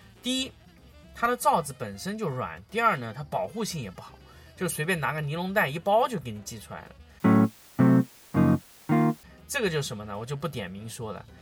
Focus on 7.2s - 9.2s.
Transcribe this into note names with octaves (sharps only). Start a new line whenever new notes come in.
A2 F#3 A3 C#4
C3 F#3 A3 C4
F#2 C#3 F3 A#3 D#4
D#3 A#3 F4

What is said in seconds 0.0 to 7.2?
第一，它的罩子本身就软；第二呢，它保护性也不好。就随便拿个尼龙袋一包就给你寄出来了，